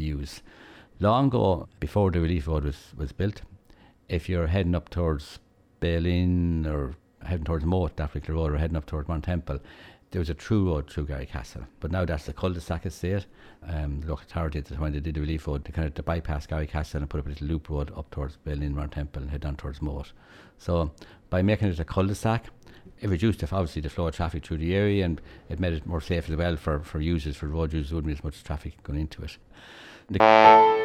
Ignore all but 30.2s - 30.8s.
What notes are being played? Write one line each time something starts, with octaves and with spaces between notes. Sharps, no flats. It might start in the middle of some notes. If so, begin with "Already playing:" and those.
Already playing: A2
A4